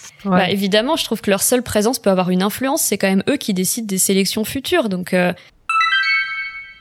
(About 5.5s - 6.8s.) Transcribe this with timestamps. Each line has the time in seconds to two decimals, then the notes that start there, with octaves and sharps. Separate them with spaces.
5.69 E6
5.81 B6
5.92 G6
6.03 C#7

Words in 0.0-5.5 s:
Ouais. Bah, évidemment, je trouve que leur seule présence peut avoir une influence. C'est quand même eux qui décident des sélections futures. Donc, euh,